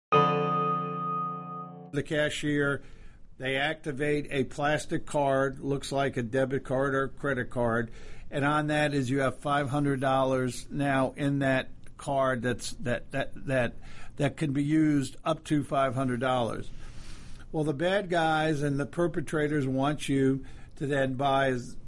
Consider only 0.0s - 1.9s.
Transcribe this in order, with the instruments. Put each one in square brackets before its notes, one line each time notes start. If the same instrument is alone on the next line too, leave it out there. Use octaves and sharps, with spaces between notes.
[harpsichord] F2 D3 B5 [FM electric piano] D#6